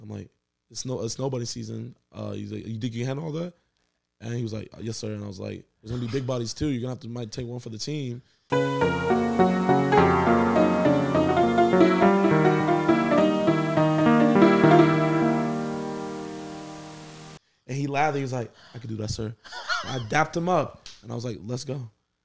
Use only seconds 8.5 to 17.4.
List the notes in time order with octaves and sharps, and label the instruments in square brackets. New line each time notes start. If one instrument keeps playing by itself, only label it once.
[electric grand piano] C#3 [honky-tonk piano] B4
[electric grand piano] F2 [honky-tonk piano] A#4
[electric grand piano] A#3 [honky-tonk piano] F#4
[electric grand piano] F#3 [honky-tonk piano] F#4
[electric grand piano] C#3 [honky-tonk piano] F#4
[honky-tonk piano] G#4
[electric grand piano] F2 [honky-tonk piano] G4
[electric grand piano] A#3 [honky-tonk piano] F4
[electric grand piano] F#3 [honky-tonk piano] D#4
[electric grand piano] C#3 [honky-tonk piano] D4
[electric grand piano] F2 [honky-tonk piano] D#4
[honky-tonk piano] F#4
F4
[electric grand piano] A#3
[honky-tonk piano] F4
[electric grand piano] F#3
[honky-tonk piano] E4
[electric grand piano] G3 [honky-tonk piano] F4
[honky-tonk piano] E4
[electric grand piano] D#3
[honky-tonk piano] F#4
[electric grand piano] D#3
[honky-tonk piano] F4
[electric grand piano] A#3 [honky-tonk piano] E4
[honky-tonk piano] D4
[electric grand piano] G3 [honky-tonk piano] D#4
[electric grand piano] D#3 [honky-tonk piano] E4
[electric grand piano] D#3 [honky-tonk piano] D#4
[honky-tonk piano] D#4
[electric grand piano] A#3
[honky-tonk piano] D4
[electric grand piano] G3
[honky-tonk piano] E4
[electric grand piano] D#3 [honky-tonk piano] E4
[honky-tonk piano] F4
E4
[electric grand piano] D#3
A#3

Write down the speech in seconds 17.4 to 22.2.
And he laughed. He was like, I could do that, sir. I dapped him up, and I was like, let's go.